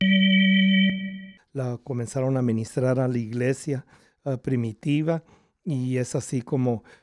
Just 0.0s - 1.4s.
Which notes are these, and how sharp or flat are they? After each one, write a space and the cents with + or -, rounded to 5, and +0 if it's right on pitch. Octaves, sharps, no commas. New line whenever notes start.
G3 -35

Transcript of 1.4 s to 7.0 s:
la comenzaron a ministrar a la iglesia uh, primitiva y es así como,